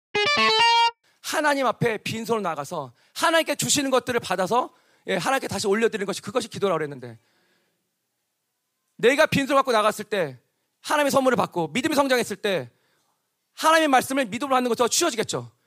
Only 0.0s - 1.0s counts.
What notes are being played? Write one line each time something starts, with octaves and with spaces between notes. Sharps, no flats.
G#4
D5
A3
A4
A#4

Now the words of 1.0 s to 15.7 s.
하나님 앞에 빈손을 나가서 하나님께 주시는 것들을 받아서 예, 하나님께 다시 올려드리는 것이 그것이 기도라고 그랬는데 내가 빈손을 갖고 나갔을 때 하나님의 선물을 받고 믿음이 성장했을 때 하나님의 말씀을 믿음으로 하는 것도 치워지겠죠.